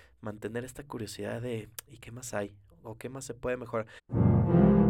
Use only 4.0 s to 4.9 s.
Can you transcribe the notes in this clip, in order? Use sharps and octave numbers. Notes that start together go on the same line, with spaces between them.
C#2 F#2 A#2 F3
C2 E3 F3 G3 G#3